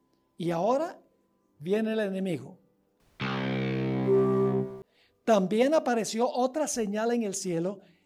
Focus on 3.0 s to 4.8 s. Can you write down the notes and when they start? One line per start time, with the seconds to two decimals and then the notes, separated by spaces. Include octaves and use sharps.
3.21 C2
4.06 G4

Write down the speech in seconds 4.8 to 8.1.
También apareció otra señal en el cielo